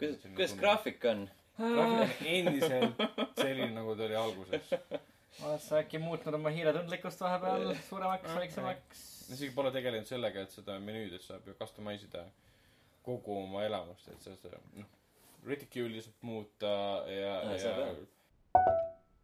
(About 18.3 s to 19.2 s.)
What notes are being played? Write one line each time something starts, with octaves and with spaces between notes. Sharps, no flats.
F#5
E5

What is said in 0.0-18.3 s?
kuidas, kuidas? graafik on? graafik on endiselt selline, nagu ta oli alguses. oled sa äkki muutnud oma hiiretundlikkust vahepeal suuremaks, väiksemaks? isegi pole tegelenud sellega, et seda menüüdes saab ju customize ida kogu oma elamust, et sa seda, noh, reticule'i saab muuta ja Aa,, ja jah.